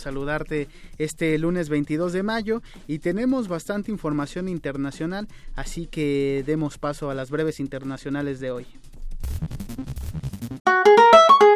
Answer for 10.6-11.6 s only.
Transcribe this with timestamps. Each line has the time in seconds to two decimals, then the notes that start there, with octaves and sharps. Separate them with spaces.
10.67 F#4
10.85 G#4
10.97 A#4
11.13 E5
11.29 C#6
11.41 G#4